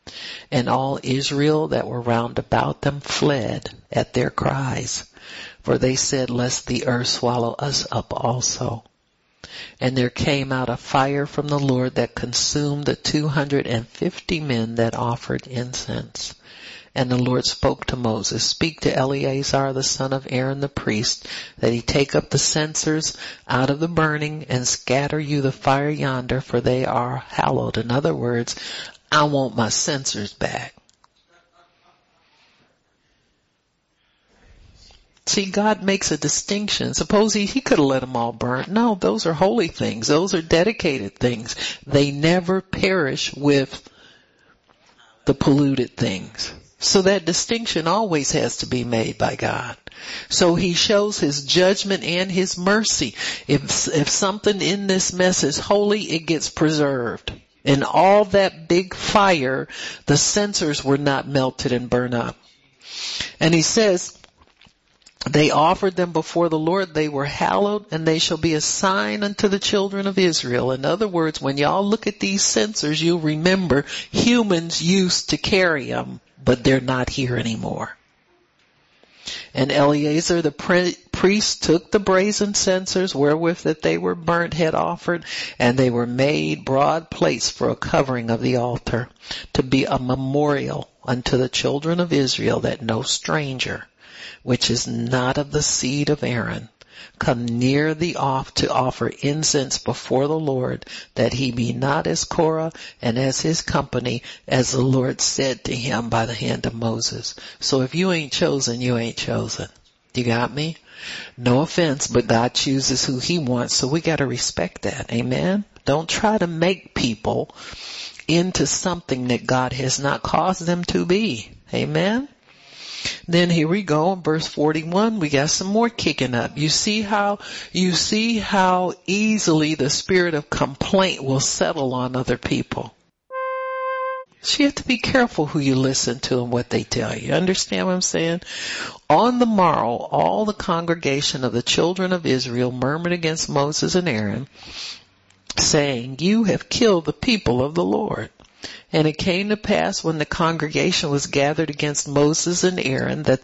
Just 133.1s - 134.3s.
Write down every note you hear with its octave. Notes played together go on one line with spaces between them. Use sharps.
C5